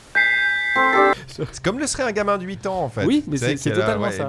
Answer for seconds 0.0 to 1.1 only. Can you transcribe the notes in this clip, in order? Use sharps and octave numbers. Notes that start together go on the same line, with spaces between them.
G#5 G6 B6 C7
C4 A4 C5
D4 G4 A4 A6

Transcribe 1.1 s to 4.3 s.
C'est comme le serait un gamin de 8 ans, en fait. oui, mais c'est est là, totalement ouais, ça.